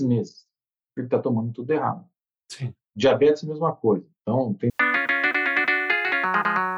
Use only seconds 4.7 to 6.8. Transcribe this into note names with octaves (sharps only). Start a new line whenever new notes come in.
B3 D4
C#4 F4
C#4 F4
D4 F#4
D4 F#4
C#4 F4
D4 F#4
D4 F#4
F4 G#4
F#4
C#4 F4
F#3
F3 G#3
F3 G#3
F#3